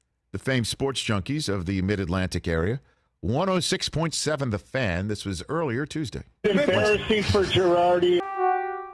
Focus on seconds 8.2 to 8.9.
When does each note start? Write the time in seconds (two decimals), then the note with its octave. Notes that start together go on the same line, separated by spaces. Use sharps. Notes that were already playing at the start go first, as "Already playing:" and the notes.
Already playing: G4
8.37 F#4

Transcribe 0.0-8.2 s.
the famed Sports Junkies of the Mid Atlantic area. 106.7 The Fan. This was earlier Tuesday. It's embarrassing for Girardi.